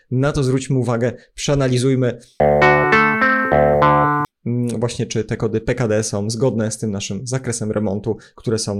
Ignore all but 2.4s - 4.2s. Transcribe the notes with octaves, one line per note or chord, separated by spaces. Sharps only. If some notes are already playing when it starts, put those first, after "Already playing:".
Already playing: D2
D3 F#4
A3 A4
C4
D2
D3